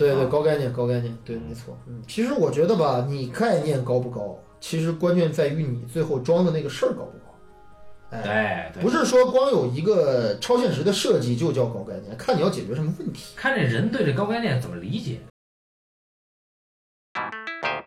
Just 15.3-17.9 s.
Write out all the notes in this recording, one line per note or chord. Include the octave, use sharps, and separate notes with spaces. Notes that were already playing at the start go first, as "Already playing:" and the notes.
G#2 B2 E3 G3 E4
A3
E4
D2 A#2 D#3 G4 C5 G#5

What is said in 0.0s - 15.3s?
对对高概念，高概念，对，没错。嗯，其实我觉得吧，你概念高不高，其实关键在于你最后装的那个事儿高不高。哎，不是说光有一个超现实的设计就叫高概念，看你要解决什么问题。看这人对这高概念怎么理解。